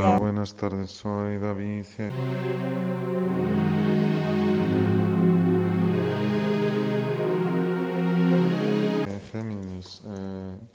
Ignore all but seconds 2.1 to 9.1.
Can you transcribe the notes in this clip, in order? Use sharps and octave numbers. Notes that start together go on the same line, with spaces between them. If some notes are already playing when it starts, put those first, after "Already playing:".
Already playing: C3 F#3 C4
F#2 D#3 G#3 D#4 F#4
G#2 F3 C4 F#4
C3 D#3 G#3 D#4 G#4
F3 C4 F#4 A#4
C#3 G#3 D#4 G#4